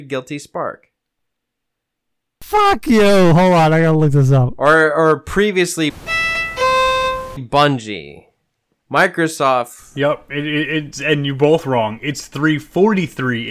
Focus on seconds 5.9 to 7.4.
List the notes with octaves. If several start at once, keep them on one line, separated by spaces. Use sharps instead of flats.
E5
C5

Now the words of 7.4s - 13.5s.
Bungie. Microsoft Yep, it, it, it's and you both wrong. It's 343